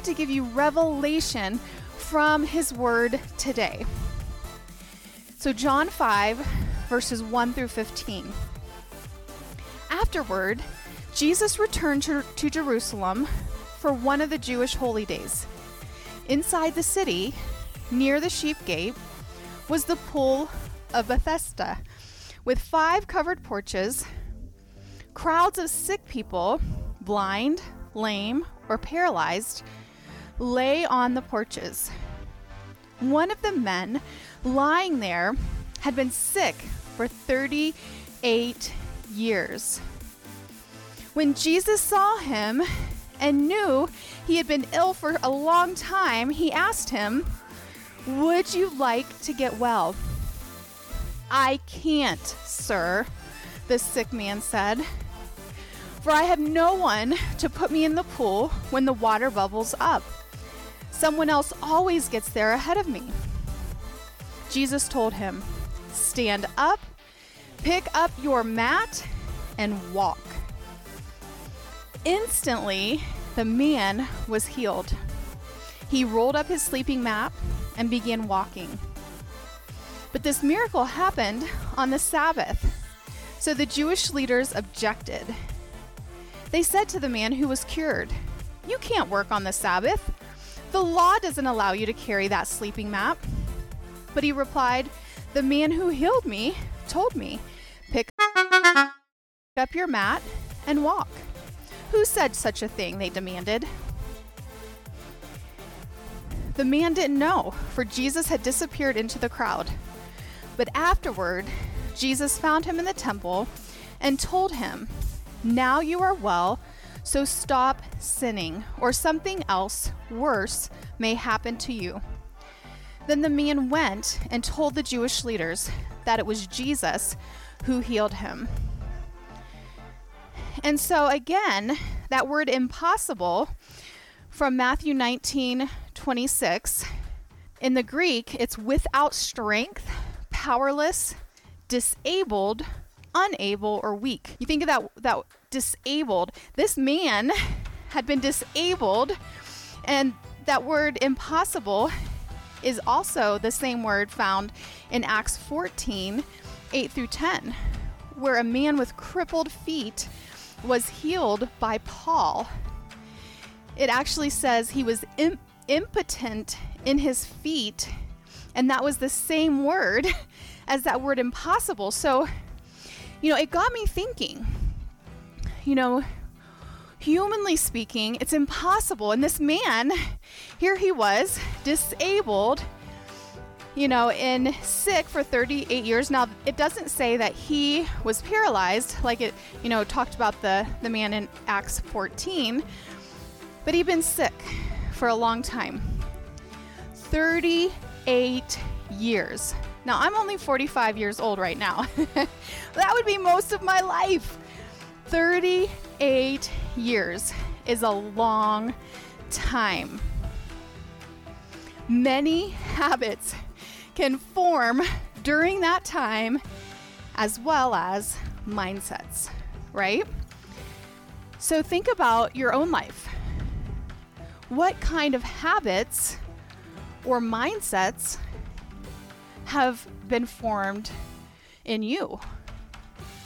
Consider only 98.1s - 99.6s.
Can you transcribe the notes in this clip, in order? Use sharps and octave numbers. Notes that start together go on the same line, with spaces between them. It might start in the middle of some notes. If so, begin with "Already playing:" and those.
G#4
F#4
F#4
F4
C#4